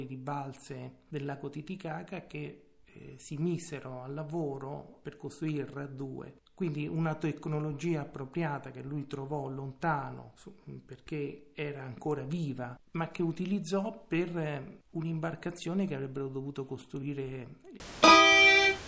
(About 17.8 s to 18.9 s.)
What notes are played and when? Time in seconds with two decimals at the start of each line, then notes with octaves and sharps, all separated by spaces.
18.04 E4 G4 D#6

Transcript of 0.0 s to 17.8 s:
di balze del lago Titicaca che eh, si misero al lavoro per costruire il RAD2. Quindi una tecnologia appropriata che lui trovò lontano perché era ancora viva, ma che utilizzò per eh, un'imbarcazione che avrebbero dovuto costruire